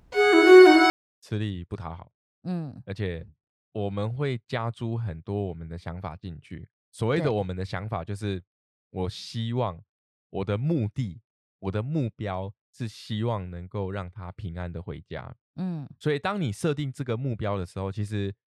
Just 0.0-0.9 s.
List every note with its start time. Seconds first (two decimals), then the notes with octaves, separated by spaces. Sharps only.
0.15 G#4 F#5
0.33 E4
0.45 F#4
0.66 D#4
0.75 E4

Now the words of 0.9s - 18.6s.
吃力不讨好，嗯，而且我们会加诸很多我们的想法进去。所谓的我们的想法，就是我希望我的目的，我的目标是希望能够让他平安的回家，嗯，所以当你设定这个目标的时候，其实。